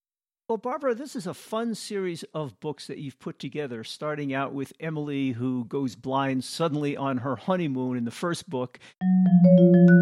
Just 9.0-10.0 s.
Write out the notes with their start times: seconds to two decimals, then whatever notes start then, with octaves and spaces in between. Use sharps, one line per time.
9.01 F#3
9.26 F3
9.44 C#5
9.58 F4
9.74 F3
9.88 F#6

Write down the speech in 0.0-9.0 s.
Well, Barbara, this is a fun series of books that you've put together, starting out with Emily, who goes blind suddenly on her honeymoon in the first book,